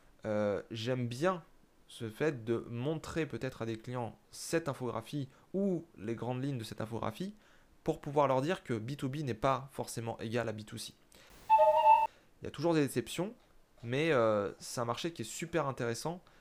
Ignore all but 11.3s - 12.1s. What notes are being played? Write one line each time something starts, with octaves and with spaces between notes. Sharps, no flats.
A5
D#5
A#5
A5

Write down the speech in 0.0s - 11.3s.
euh, j'aime bien ce fait de montrer peut-être à des clients cette infographie ou les grandes lignes de cette infographie pour pouvoir leur dire que B2B n'est pas forcément égal à B2C.